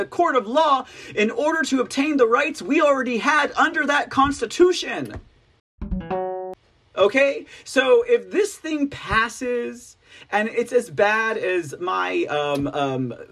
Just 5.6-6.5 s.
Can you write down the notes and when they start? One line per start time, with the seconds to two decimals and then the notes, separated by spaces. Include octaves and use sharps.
5.82 G3
5.91 F#3
6.00 E3
6.10 F#3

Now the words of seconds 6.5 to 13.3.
Okay? So if this thing passes, and it's as bad as my um, um,